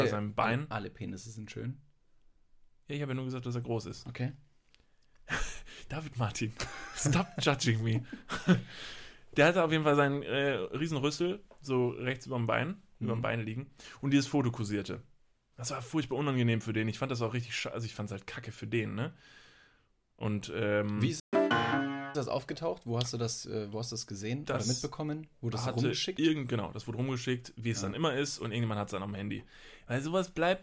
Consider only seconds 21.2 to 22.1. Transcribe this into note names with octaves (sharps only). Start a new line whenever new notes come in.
G3 D4 E4
G1 A#2 F#6 F#7
C#3